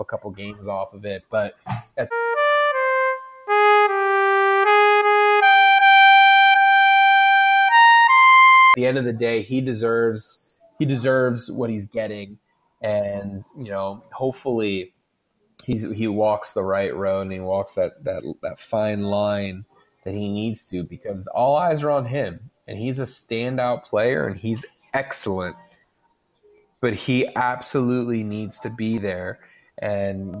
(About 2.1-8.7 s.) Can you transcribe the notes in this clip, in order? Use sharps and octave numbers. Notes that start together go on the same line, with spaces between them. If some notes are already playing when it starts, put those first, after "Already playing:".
Already playing: A#4
D5
C5
G#4
G4
G#4
G#4
G5
G5
G5
A#5
C6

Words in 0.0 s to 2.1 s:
a couple games off of it. But at